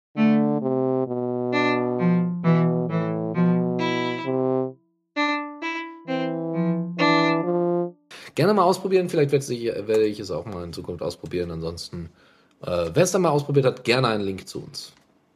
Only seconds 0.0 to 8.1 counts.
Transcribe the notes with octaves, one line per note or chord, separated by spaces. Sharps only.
D3 A3
C3
B2
D4
F3
B2 E3
A2 E3
B2 F3
E4
C3
D4
E4
E3 C4
F3
E3 D4
F3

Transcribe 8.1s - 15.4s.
Gerne mal ausprobieren. Vielleicht werde ich, werde ich es auch mal in Zukunft ausprobieren. Ansonsten, äh, wer es dann mal ausprobiert hat, gerne einen Link zu uns.